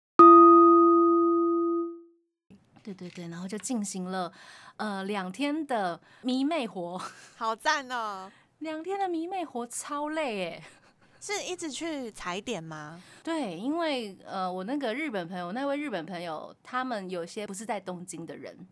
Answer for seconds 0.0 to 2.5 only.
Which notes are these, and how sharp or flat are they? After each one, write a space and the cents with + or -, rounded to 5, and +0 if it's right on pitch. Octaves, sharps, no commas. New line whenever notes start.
E4 +45 D#6 +0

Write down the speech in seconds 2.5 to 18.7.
对对对，然后就进行了呃两天的迷妹活，好赞哦，两天的迷妹活超累哎。是一直去踩点吗？对，因为呃，我那个日本朋友，那位日本朋友，他们有些不是在东京的人，